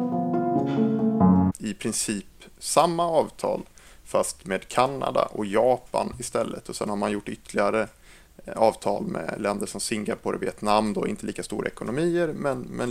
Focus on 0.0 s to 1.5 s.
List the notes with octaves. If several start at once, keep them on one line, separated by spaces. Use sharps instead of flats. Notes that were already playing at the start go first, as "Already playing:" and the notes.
Already playing: F3 B3
F3
F4
C#3
A3
A3
F#2